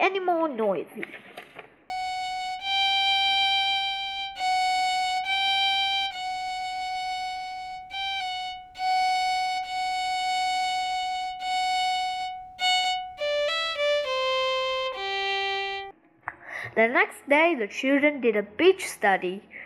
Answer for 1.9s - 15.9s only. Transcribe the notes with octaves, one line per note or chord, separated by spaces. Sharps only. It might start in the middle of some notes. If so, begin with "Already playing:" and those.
Already playing: F#5
G5
F#5
G5
F#5
G5
F#5
F#5
F#5
F#5
F#5
D5
E5
D5
C5
G4